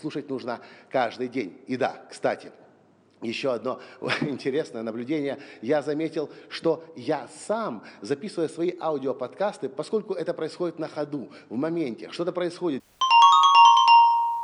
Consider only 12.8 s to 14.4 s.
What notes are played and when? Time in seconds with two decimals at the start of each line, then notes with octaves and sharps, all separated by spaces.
13.01 C6
13.11 A#5
13.22 C#6
13.32 D#6
13.43 C#6
13.55 A#5
13.65 C6
13.77 C6
13.88 A#5